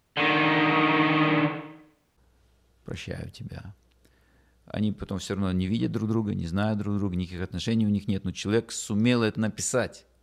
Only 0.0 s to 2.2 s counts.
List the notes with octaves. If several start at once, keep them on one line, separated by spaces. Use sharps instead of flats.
D3 D#3